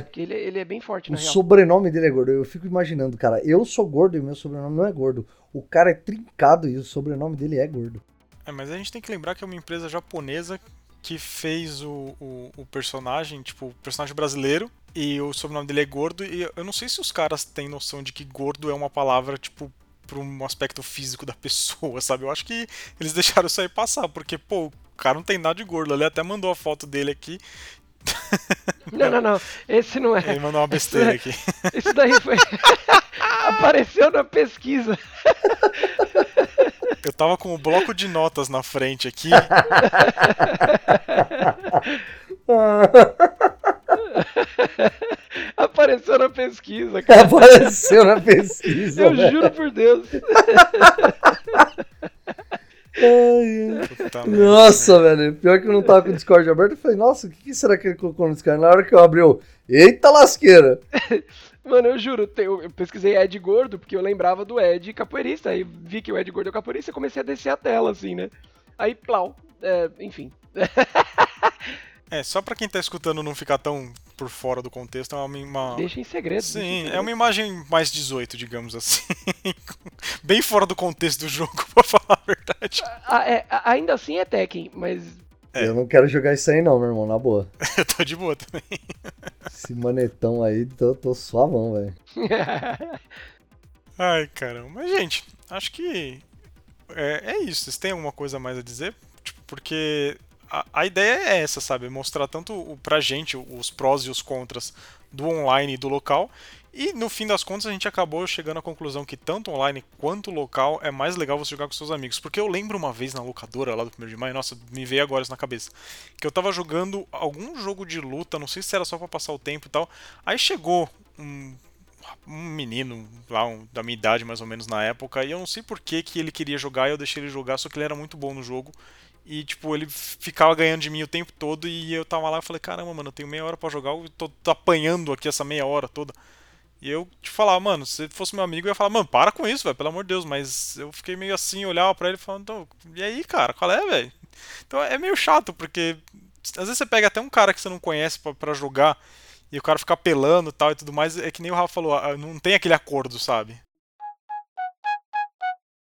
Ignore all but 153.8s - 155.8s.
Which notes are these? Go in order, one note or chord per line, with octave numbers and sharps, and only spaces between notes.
G#5
G#5
F#5
G#5
G#5
F#5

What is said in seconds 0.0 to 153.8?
porque ele, ele é bem forte, na O real. sobrenome dele é gordo. Eu fico imaginando, cara, eu sou gordo e meu sobrenome não é gordo. O cara é trincado e o sobrenome dele é gordo. É, mas a gente tem que lembrar que é uma empresa japonesa que fez o, o, o, personagem, tipo, o personagem brasileiro, e o sobrenome dele é gordo, e eu não sei se os caras têm noção de que gordo é uma palavra, tipo, para um aspecto físico da pessoa, sabe? Eu acho que eles deixaram isso aí passar, porque, pô, o cara não tem nada de gordo. Ele até mandou a foto dele aqui. Não, não, não. Esse não é. Ele mandou uma besteira aqui. Isso daí foi. Apareceu na pesquisa. Eu tava com o bloco de notas na frente aqui. Apareceu na pesquisa, cara. Apareceu na pesquisa. Eu véio. juro por Deus. Ai, nossa, velho. Pior que eu não tava com o Discord aberto. Eu falei, nossa, o que, que, será que ele colocou no Discord? Na hora que eu abri, eu, eita lasqueira. Mano, eu juro, eu pesquisei Ed Gordo porque eu lembrava do Ed capoeirista. Aí vi que o Ed Gordo é capoeirista e comecei a descer a tela, assim, né? Aí, plau. É, enfim. É, só pra quem tá escutando não ficar tão por fora do contexto, é uma. uma... Deixa em segredo. Sim, em segredo. é uma imagem mais 18, digamos assim. Bem fora do contexto do jogo, pra falar a verdade. Ah, é, ainda assim é Tekken, mas. É. Eu não quero jogar isso aí, não, meu irmão, na boa. Eu tô de boa também. Esse manetão aí, tô, tô suavão, velho. Ai, caramba. Mas, gente, acho que. É, é isso. Vocês têm alguma coisa mais a dizer? Tipo, porque a, ideia é essa, sabe? Mostrar tanto pra gente os prós e os contras do online e do local. E no fim das contas a gente acabou chegando à conclusão que tanto online quanto local é mais legal você jogar com seus amigos. Porque eu lembro uma vez na locadora lá do primeiro de maio, nossa, me veio agora isso na cabeça. Que eu tava jogando algum jogo de luta, não sei se era só para passar o tempo e tal. Aí chegou um, um menino lá um, da minha idade mais ou menos na época, e eu não sei por que, que ele queria jogar e eu deixei ele jogar, só que ele era muito bom no jogo. E, tipo, ele ficava ganhando de mim o tempo todo e eu tava lá e falei, caramba, mano, eu tenho meia hora para jogar, eu tô, tô, apanhando aqui essa meia hora toda. E eu te falava, mano, se fosse meu amigo, eu ia falar, mano, para com isso, velho, pelo amor de Deus. Mas eu fiquei meio assim, olhava pra ele falando, então, e aí, cara, qual é, velho? Então é meio chato, porque às vezes você pega até um cara que você não conhece para jogar e o cara fica apelando e tal e tudo mais, é que nem o Rafa falou, ah, não tem aquele acordo, sabe?